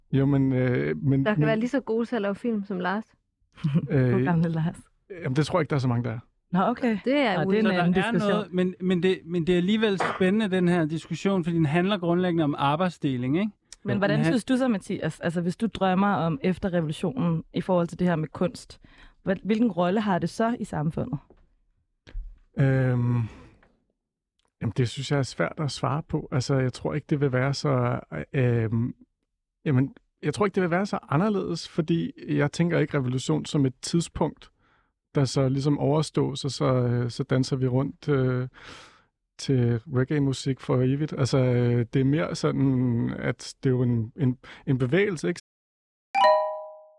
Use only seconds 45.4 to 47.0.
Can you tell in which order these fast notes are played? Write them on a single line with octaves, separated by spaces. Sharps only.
G5 G#5 B5 D#5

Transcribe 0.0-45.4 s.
jo, men, øh, men, Der kan men være lige så gode til at lave film som Lars. På øh, gamle Lars. jamen, det tror jeg ikke, der er så mange, der er. Nå, okay. Det er Nå, det er en anden diskussion. noget, men, men, det, men det er alligevel spændende, den her diskussion, fordi den handler grundlæggende om arbejdsdeling, ikke? Men hvordan han- synes du så, Mathias, altså hvis du drømmer om efter revolutionen i forhold til det her med kunst, hvilken rolle har det så i samfundet? Øhm, jamen, det synes jeg er svært at svare på. Altså, jeg tror ikke, det vil være så... Øhm, jamen, jeg tror ikke, det vil være så anderledes, fordi jeg tænker ikke revolution som et tidspunkt, der så ligesom overstås, og så, øh, så danser vi rundt øh, til reggae-musik for evigt. Altså, øh, det er mere sådan, at det er jo en, en, en bevægelse, ikke?